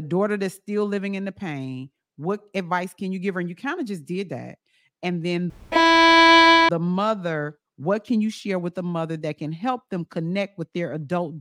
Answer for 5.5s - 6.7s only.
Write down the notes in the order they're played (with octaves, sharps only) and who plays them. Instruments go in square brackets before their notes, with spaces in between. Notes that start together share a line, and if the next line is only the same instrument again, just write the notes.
[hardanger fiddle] E4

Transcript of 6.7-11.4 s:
the mother, what can you share with the mother that can help them connect with their adult